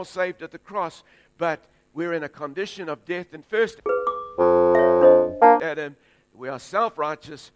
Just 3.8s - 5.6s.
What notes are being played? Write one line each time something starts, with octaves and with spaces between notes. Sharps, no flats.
G#4 B4
D6
F2
C#5 E5
D4 C5 D#5
A#3 D4 A5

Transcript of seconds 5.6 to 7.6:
Adam. We are self righteous.